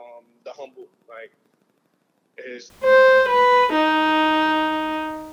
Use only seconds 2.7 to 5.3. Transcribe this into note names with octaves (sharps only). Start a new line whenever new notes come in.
C5
B4
D#4